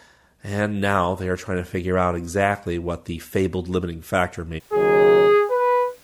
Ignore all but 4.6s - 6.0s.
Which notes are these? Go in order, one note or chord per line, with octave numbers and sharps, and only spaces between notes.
D#2 C#3 F#3 G#4
B4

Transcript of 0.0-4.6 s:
and now they are trying to figure out exactly what the fabled limiting factor may